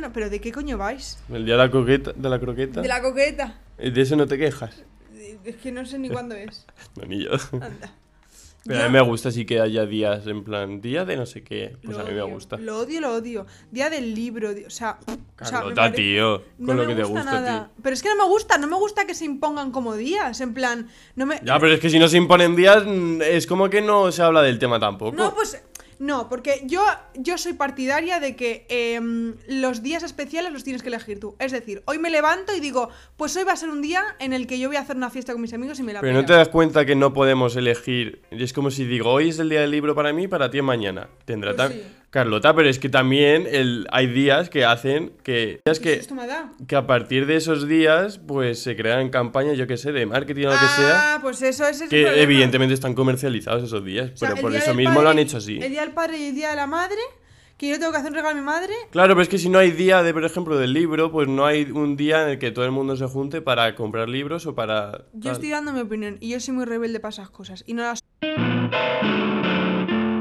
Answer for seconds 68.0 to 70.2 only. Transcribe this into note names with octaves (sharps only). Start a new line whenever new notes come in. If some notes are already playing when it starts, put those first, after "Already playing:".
D#4
A#2 F3 B3
B4 C5 D#5 E5 G#5 A5
G#3 A3 D4 D#4 F#4
F#3 A3 D4 D#4 F#4 C5
A3 F4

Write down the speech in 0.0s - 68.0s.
no- ¿Pero de qué coño vais? El día de la croqueta, de la croqueta. De la coqueta. De eso no te quejas. Es que no sé ni cuándo es. No, ni yo. Anda. Pero Yo a mí me gusta sí que haya días en plan, día de no sé qué. Pues a mí me gusta. Lo odio, lo odio. Día del libro, o sea. o sea, me Carlota, tío. Con No lo que te gusta gusta a nada. ti. Pero es que no me gusta, no me gusta que se impongan como días. En plan, no me. Ya, pero es que si no se imponen días, es como que no se habla del tema tampoco. No, pues. No, porque yo, yo soy partidaria de que em, los días especiales los tienes que elegir tú. Es decir, hoy me levanto y digo, pues hoy va a ser un día en el que yo voy a hacer una fiesta con mis amigos y me la Pero no te das cuenta que no podemos elegir. Es como si digo, hoy es el día del libro para mí, para ti mañana. Tendrá Pues sí. Carlota, pero es que también el... hay días que hacen que. Días ¿Qué que, que a partir de esos días, pues se crean campañas, yo que sé, de marketing o lo que sea. Ah, pues eso es el Que problema. evidentemente están comercializados esos días. O sea, pero por día eso mismo padre lo han hecho así. El día del padre y el día de la madre, que yo tengo que hacer un regalo a mi madre. Claro, pero es que si no hay día de, por ejemplo, del libro, pues no hay un día en el que todo el mundo se junte para comprar libros o para. Yo tal. estoy dando mi opinión y yo soy muy rebelde para esas cosas y no las